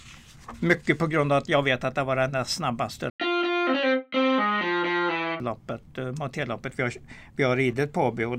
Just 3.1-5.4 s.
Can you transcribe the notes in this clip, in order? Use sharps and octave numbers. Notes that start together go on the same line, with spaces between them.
F4
F4
C4
C#4
C4
C4
G#3
F3
F3
E3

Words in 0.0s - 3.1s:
Mycket på grund av att jag vet att det var det snabbaste